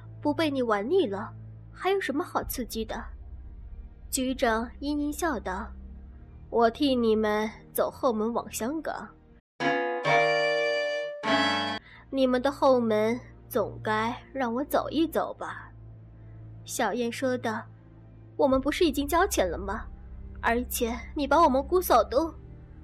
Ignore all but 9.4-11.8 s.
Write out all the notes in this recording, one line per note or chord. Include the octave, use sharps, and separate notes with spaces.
B3 C#4 F4
D#3 A#4 D5 F5
G2 A3 C#4 E5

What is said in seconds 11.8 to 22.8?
你们的后门总该让我走一走吧？”小燕说道。我们不是已经交钱了吗？而且你把我们姑嫂都……